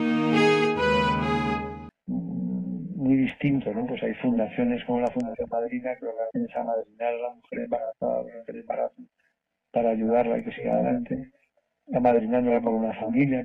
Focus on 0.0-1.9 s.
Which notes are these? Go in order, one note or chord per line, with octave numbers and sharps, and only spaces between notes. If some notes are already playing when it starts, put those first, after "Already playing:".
Already playing: D#3 A#3 D#4
G#4
D#2 C#3 G#3 B4
G#4